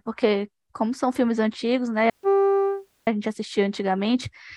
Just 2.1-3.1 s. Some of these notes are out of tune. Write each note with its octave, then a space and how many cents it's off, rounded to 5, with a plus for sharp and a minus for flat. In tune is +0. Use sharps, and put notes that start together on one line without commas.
G4 +10